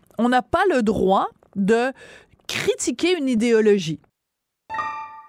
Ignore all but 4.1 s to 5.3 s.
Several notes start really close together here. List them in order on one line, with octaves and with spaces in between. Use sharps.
A5 A#6 D6